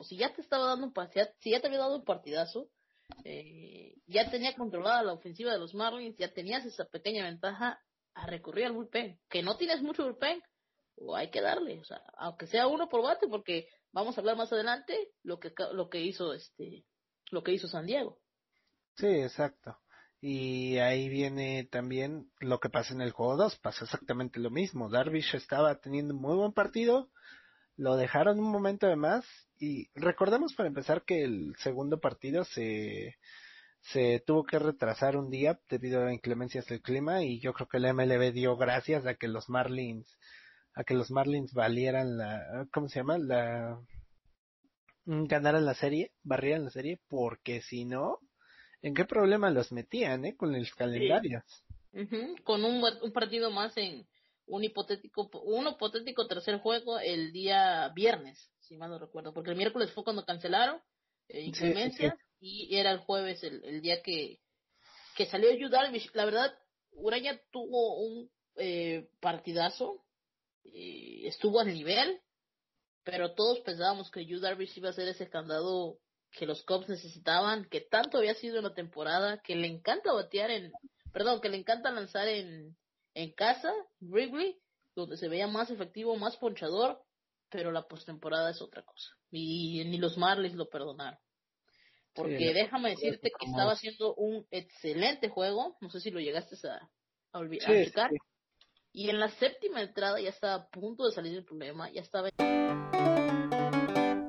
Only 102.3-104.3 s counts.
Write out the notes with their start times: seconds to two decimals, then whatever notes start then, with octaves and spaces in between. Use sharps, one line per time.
102.39 G3 B3 D4
102.68 D3
102.93 F#4
102.98 D3
103.05 E4
103.17 D4
103.28 D3 C#4
103.52 B3
103.58 D3
103.73 C#4
103.88 G3
103.95 B3 D4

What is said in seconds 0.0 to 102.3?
Si ya te estaba dando un si ya te había dado un partidazo, eh, ya tenía controlada la ofensiva de los Marlins, ya tenías esa pequeña ventaja a recurrir al bullpen, que no tienes mucho bullpen, o hay que darle, o sea, aunque sea uno por bate, porque vamos a hablar más adelante lo que lo que hizo este, lo que hizo San Diego. Sí, exacto. Y ahí viene también lo que pasa en el juego 2, pasó exactamente lo mismo. Darvish estaba teniendo un muy buen partido, lo dejaron un momento de más y recordemos para empezar que el segundo partido se se tuvo que retrasar un día debido a inclemencias del clima y yo creo que el MLB dio gracias a que los Marlins a que los Marlins valieran la ¿cómo se llama? la ganaran la serie, barrieran la serie porque si no ¿En qué problema los metían, eh? Con los calendarios. Ujú, Con un, un partido más en un hipotético, un hipotético tercer juego el día viernes, si mal no recuerdo, porque el miércoles fue cuando cancelaron eh, inclemencias y era el jueves el, el día que, que salió Yu Darvish. La verdad, Uraña tuvo un eh, partidazo, eh, estuvo al nivel, pero todos pensábamos que Yu Darvish iba a ser ese candado que los Cubs necesitaban, que tanto había sido en la temporada, que le encanta batear en, perdón, que le encanta lanzar en, en casa, Wrigley, donde se veía más efectivo, más ponchador, pero la postemporada es otra cosa. Y ni los Marlins lo perdonaron. Porque Sí, déjame decirte que estaba es. haciendo un excelente juego, no sé si lo llegaste a, a Sí, sí. Y en la séptima entrada ya estaba a punto de salir el problema, ya estaba